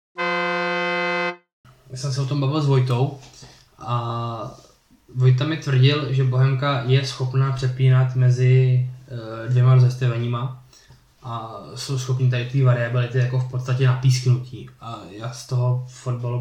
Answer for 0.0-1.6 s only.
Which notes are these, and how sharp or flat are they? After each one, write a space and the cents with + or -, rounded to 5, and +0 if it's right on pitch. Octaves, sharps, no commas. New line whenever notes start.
F3 +25 C5 -35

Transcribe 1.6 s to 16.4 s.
já jsem se o tom bavil s Vojtou a Vojta mi tvrdil, že Bohemka je schopná přepínat mezi uh, dvěma rozestaveníma a jsou schopní tady ty variability jako v podstatě napísknutí a já z toho fotbalu